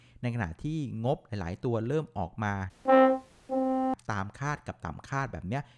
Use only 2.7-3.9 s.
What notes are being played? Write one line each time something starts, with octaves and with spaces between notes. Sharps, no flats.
C4
C4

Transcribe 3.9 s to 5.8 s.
ตามคาดกับต่ำคาดแบบนี้